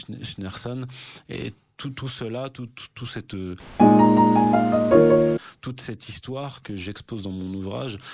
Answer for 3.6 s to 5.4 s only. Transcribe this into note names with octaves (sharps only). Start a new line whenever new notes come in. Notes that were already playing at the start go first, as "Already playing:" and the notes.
A#2 G#3 D#4 G#5
A#5
A#5
G#5
F5
D#5
D#3 A#3 F4 C#5
C#5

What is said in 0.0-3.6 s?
Schneerson et tout, tout cela, tout, tout, cette,